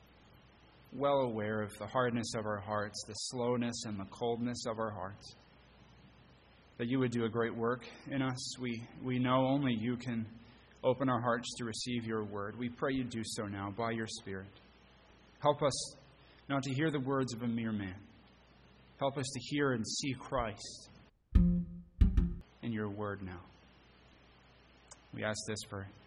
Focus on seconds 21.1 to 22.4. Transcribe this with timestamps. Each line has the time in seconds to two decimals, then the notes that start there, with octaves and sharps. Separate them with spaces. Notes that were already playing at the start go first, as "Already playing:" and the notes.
21.35 F3
22.01 G3
22.17 F3